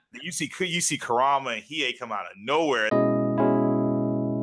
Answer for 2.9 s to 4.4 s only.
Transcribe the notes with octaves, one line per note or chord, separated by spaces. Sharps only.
B2 G#3 C#4 E4 D#5
B2 G#3 C#4 E4